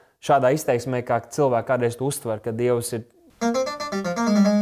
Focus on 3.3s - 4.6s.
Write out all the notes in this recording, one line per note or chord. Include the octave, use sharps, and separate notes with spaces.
A#3
C4
D4
D4
G3
F3
A#3
G#3
G3
G#3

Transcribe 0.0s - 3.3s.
šādā izteiksmē, kā cilvēki kādreiz to uztver, ka Dievs ir